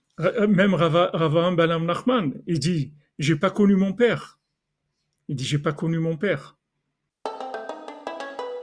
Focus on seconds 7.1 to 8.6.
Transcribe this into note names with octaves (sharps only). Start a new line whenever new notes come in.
A4
C4
A3
D#4
D4
E4
C#4
B4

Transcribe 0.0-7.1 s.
même Rava, Balam Nachman, il dit, j'ai pas connu mon père. Il dit, j'ai pas connu mon père.